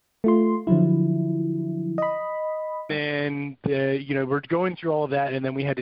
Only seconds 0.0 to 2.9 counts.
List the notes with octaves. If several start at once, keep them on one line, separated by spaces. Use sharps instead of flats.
A3 F4 C6
D3 F3 F#3 E4
D#5 B5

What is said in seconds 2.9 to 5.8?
then the you know we're going through all of that and then we had to